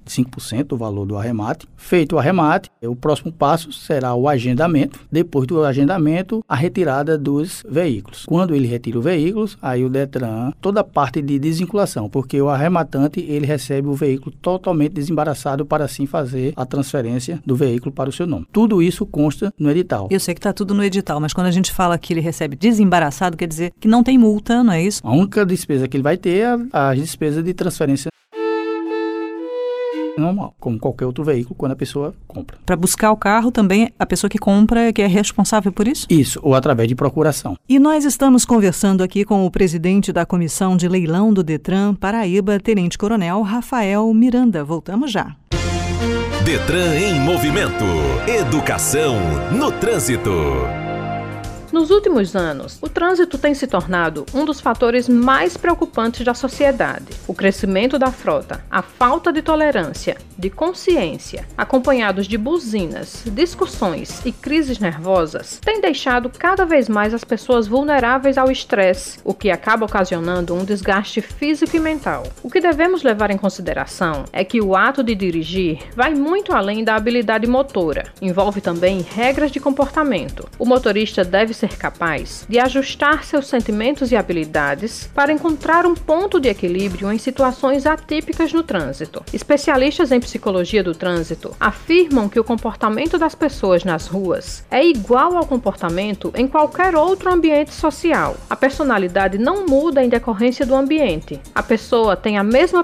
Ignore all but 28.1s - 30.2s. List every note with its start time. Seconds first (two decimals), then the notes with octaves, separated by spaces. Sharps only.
28.35 E4 A4
28.87 A4
29.40 B4
29.92 D#4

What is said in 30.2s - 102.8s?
normal, como qualquer outro veículo quando a pessoa compra. Para buscar o carro também a pessoa que compra é que é responsável por isso? Isso, ou através de procuração. E nós estamos conversando aqui com o presidente da Comissão de Leilão do Detran Paraíba, Tenente Coronel Rafael Miranda. Voltamos já. Detran em movimento. Educação no trânsito. Nos últimos anos, o trânsito tem se tornado um dos fatores mais preocupantes da sociedade. O crescimento da frota, a falta de tolerância, de consciência, acompanhados de buzinas, discussões e crises nervosas, têm deixado cada vez mais as pessoas vulneráveis ao estresse, o que acaba ocasionando um desgaste físico e mental. O que devemos levar em consideração é que o ato de dirigir vai muito além da habilidade motora, envolve também regras de comportamento. O motorista deve ser capaz de ajustar seus sentimentos e habilidades para encontrar um ponto de equilíbrio em situações atípicas no trânsito. Especialistas em psicologia do trânsito afirmam que o comportamento das pessoas nas ruas é igual ao comportamento em qualquer outro ambiente social. A personalidade não muda em decorrência do ambiente. A pessoa tem a mesma